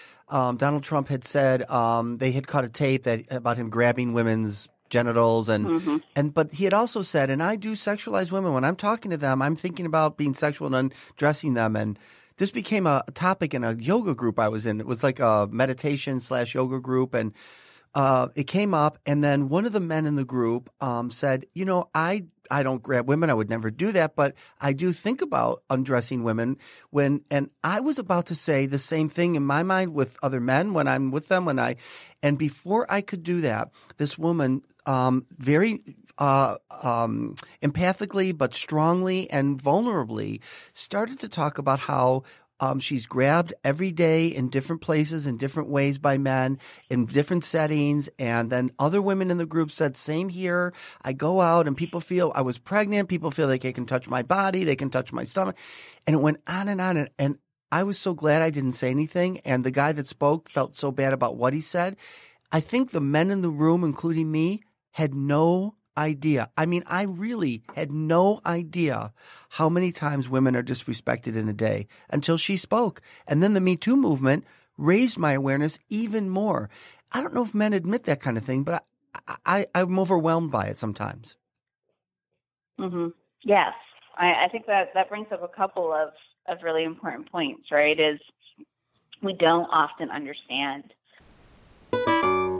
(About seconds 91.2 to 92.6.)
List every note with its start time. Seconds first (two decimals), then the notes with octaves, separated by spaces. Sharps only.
91.93 B4
92.07 E4 D5
92.23 F#2 D6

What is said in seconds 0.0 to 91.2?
um, Donald Trump had said um, they had caught a tape that about him grabbing women's genitals and Mm-hmm. and but he had also said, and I do sexualize women when I'm talking to them, I'm thinking about being sexual and undressing them and. This became a topic in a yoga group I was in. It was like a meditation slash yoga group, and uh, it came up, and then one of the men in the group um, said, "You know, I I don't grab women. I would never do that, but I do think about undressing women when." And I was about to say the same thing in my mind with other men when I'm with them. When I and before I could do that, this woman, um, very uh, um, empathically but strongly and vulnerably, started to talk about how um, she's grabbed every day in different places in different ways by men in different settings. And then other women in the group said, same here. I go out and people feel I was pregnant. People feel like they can touch my body. They can touch my stomach. And it went on and on. And, and I was so glad I didn't say anything. And the guy that spoke felt so bad about what he said. I think the men in the room, including me, had no idea. I mean, I really had no idea how many times women are disrespected in a day until she spoke. And then the Me Too movement raised my awareness even more. I don't know if men admit that kind of thing, but I, I, I'm overwhelmed by it sometimes. hmm Yes, I, I think that that brings up a couple of of really important points. Right, is we don't often understand,